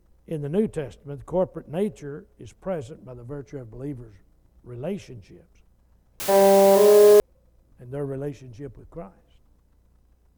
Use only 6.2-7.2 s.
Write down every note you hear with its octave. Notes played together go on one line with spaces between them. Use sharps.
G3
G#3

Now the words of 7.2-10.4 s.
and their relationship with Christ.